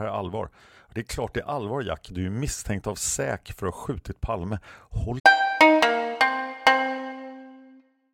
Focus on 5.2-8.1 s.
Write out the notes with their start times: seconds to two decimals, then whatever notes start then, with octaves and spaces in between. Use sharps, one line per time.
5.26 G5
5.61 D#4
5.82 A#3
6.21 C4
6.67 C4